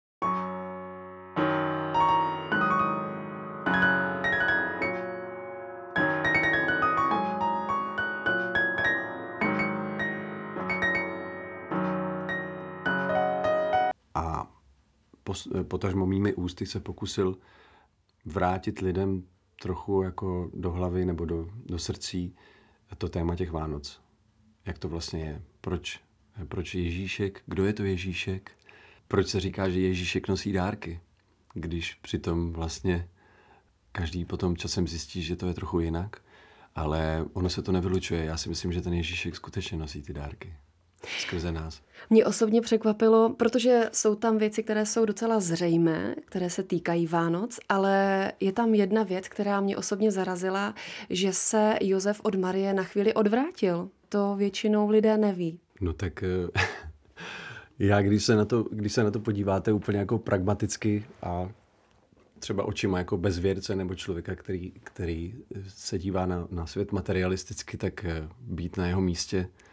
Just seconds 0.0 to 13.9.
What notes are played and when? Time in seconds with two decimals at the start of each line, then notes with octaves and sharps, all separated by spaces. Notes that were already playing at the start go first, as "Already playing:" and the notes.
0.22 F#2 F#3 C#6
1.36 F#2 D#3 F#3
1.94 A#5
2.00 C#6
2.09 A#5
2.52 G#2 D#3 F#3 F#6
2.61 D#6
2.70 C#6
2.79 D#6
3.66 F#2 C#3 F#3 F#6
3.74 G#6
3.82 F#6
4.24 A#6
4.32 G#6
4.40 F#6
4.48 G#6
4.81 A#2 F#3 C#7
5.96 F#2 D#3 F#3 G#6
6.25 A#6
6.35 C#7
6.43 A#6
6.53 G#6
6.68 F#6
6.82 D#6
6.97 C#6
7.11 G#2 F#3 G#5
7.41 A#5
7.69 C#6
7.98 F#6
8.26 A#2 F#3 F#6
8.55 G#6
8.78 G#6
8.84 A#6
9.41 G#2 D#3 F#3 C#7
9.59 C#7
9.99 A#6
10.56 F#2 F#3
10.70 C#7
10.82 A#6
10.95 C#7
11.71 F#2 D#3 F#3
12.29 A#6
12.86 F#2 C#3 F#3 F#6
13.09 D#5
13.15 F#5
13.44 D#5
13.73 F#5